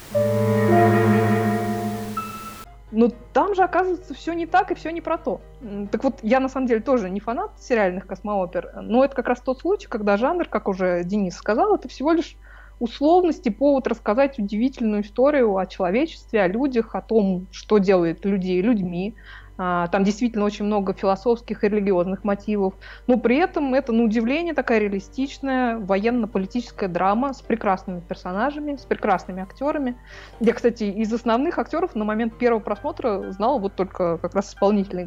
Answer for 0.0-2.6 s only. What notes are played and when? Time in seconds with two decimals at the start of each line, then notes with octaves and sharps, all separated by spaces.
0.14 A2 G#3 D5
0.68 F4 F5
2.17 E6